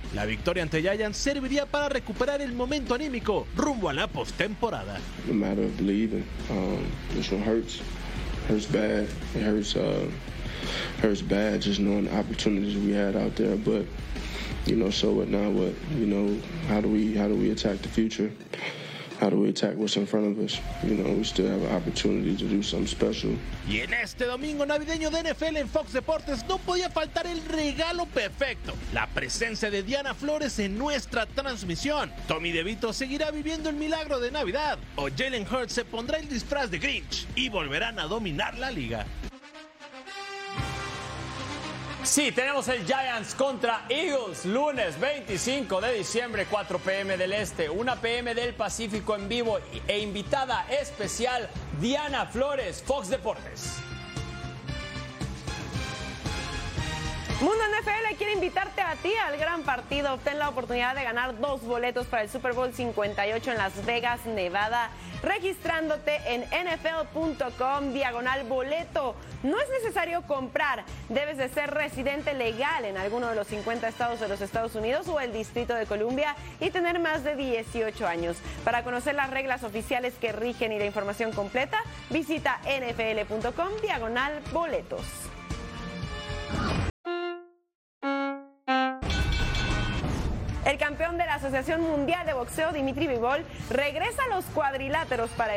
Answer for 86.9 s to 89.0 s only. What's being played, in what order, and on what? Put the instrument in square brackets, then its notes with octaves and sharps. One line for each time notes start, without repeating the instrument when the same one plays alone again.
[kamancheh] F4
C#4
C4